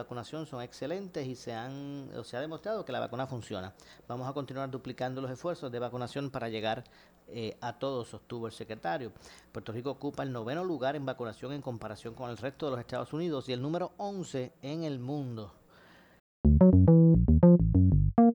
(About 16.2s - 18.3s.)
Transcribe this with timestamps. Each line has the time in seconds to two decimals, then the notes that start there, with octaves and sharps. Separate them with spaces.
16.45 D2
16.61 F#3
16.73 F#2
16.88 E3
17.15 A#1
17.28 D#2
17.43 F3
17.60 A1
17.75 F#2
17.92 G1
18.18 A#3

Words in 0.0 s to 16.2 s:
vacunación son excelentes y se, han, o se ha demostrado que la vacuna funciona. Vamos a continuar duplicando los esfuerzos de vacunación para llegar eh, a todos, sostuvo el secretario. Puerto Rico ocupa el noveno lugar en vacunación en comparación con el resto de los Estados Unidos y el número 11 en el mundo